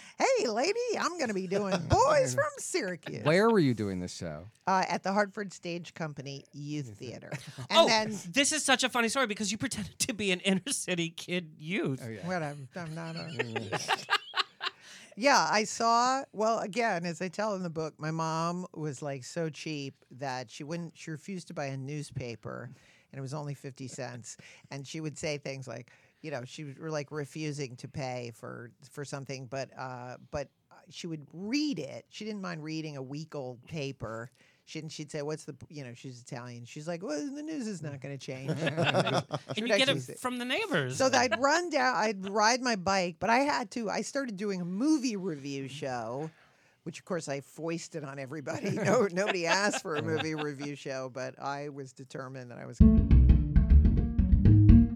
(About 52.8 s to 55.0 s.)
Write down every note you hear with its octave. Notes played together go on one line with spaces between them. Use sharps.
A3
F#2
B1
D3
A3
D2
F#1
A#3
F#3
G2
G#2
A#3